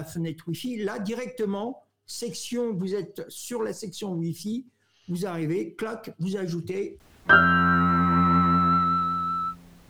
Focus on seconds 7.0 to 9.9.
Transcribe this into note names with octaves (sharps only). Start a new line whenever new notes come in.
F2 E6 F6 G6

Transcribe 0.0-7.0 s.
fenêtre Wi-Fi. Là, directement, section, vous êtes sur la section Wi-Fi, vous arrivez, clac, vous ajoutez